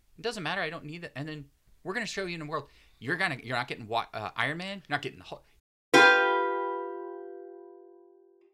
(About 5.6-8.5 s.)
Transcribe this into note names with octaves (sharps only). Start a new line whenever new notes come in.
F4 G4 B4